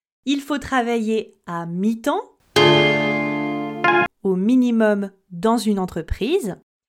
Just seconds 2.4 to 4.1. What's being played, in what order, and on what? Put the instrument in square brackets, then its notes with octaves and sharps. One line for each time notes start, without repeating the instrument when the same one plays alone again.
[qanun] D3 A3 [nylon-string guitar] D4 G#4 [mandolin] F4
[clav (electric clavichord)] F4 G#5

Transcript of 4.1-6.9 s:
au minimum dans une entreprise.